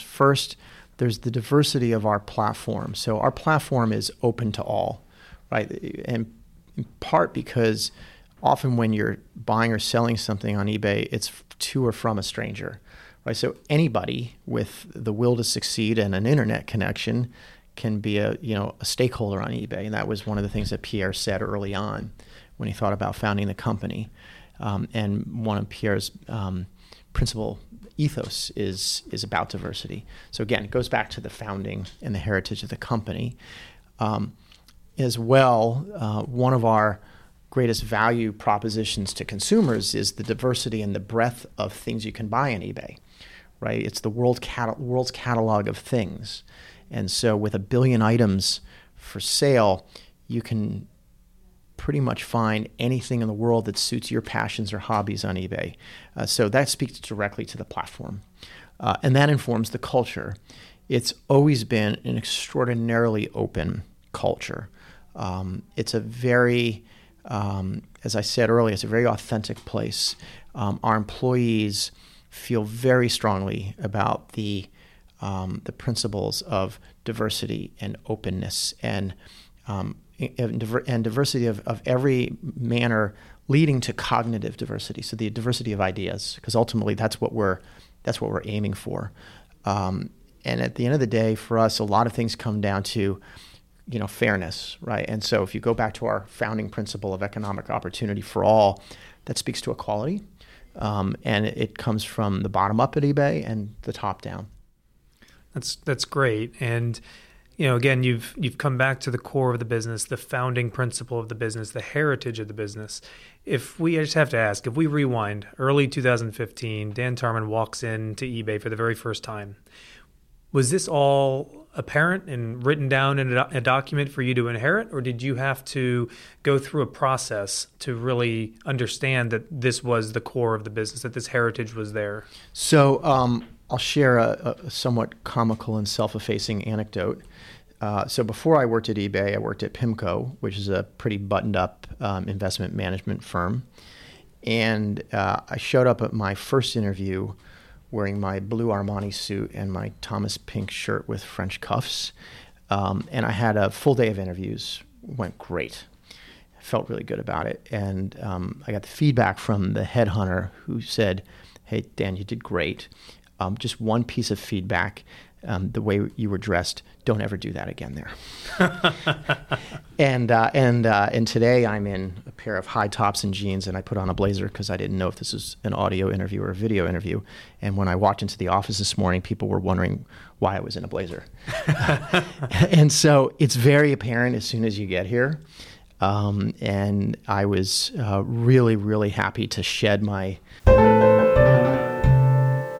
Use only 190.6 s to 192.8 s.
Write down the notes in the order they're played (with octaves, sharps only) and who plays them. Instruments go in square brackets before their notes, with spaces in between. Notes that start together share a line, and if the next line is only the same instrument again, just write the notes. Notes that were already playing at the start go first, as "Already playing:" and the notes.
[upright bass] A2 [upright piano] C5
[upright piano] A4
B4
C5
C5
[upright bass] B2 [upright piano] D5
[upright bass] C3
B2
C3
B2
C3